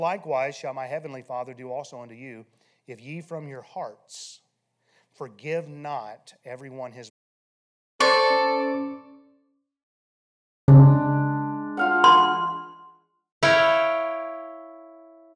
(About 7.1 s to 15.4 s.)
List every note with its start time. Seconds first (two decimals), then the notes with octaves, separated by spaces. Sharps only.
8.00 A4 C5 D5 C#6
8.30 C#4
10.68 C#3 G#3 D4
11.77 F4 F5 F#5
12.04 C6
13.43 E4 C#5 E5 F5 G5